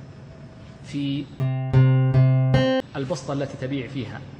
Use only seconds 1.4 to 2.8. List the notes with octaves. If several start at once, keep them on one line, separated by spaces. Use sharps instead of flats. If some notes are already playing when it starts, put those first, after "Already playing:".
Already playing: C3
C3
C3
C4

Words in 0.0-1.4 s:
في